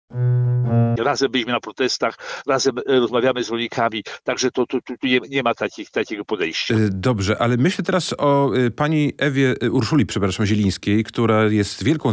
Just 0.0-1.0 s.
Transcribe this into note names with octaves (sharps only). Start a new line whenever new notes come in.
B2
A#2